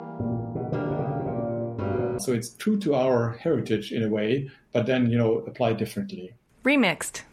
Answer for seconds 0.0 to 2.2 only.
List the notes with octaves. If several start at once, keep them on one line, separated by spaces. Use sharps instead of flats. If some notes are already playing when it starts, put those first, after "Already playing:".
Already playing: E3 G3 A#3
A#2
B2
D3 G3 A#3 D4 G4
B2
C#3
B2
A#2
G2 B2 G3 A#3 C#4
A#2